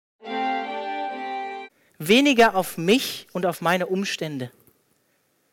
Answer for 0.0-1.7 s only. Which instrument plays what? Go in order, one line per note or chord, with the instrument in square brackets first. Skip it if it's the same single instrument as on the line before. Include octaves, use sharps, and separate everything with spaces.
[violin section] A3 C4 G4 F5
D4 G4 G5
A3 C4 G4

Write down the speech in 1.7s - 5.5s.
Weniger auf mich und auf meine Umstände.